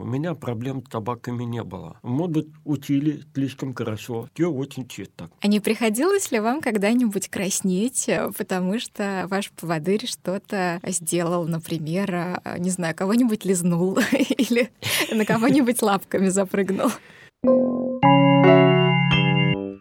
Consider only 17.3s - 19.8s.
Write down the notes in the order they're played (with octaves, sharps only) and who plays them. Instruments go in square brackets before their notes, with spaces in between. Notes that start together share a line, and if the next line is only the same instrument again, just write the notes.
[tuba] F1 [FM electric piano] B3 C5
[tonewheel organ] C#3 F3 [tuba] C#4 [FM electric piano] G#5 B5
[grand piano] F#4 E5
[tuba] G2 [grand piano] E7 G7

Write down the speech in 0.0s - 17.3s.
у меня проблем с собаками не было. Может быть, учили слишком хорошо. Все очень чисто. А не приходилось ли вам когда-нибудь краснеть, потому что ваш поводырь что-то сделал, например, не знаю, кого-нибудь лизнул или на кого-нибудь лапками запрыгнул?